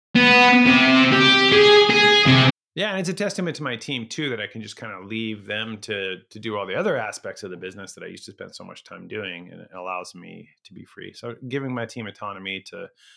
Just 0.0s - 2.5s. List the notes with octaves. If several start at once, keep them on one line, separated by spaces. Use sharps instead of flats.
B3
C3
G4
G#4
G#4
C3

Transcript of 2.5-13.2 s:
Yeah, and it's a testament to my team too that I can just kind of leave them to to do all the other aspects of the business that I used to spend so much time doing, and it allows me to be free. So giving my team autonomy to